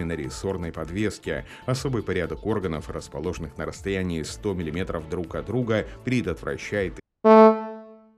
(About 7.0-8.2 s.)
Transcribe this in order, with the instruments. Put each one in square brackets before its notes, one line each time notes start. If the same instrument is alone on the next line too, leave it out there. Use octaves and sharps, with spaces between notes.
[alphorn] A3